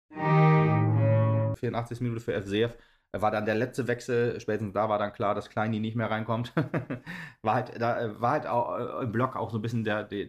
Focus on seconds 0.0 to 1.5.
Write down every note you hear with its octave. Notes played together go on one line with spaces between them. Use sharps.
D#3 D#4 G4
D#2 A2
C#3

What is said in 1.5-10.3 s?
84. Minute für FCF war dann der letzte Wechsel, spätestens da war dann klar, dass Kleini nicht mehr reinkommt. war halt, da war halt auch äh, im Block auch so ein bisschen der, die,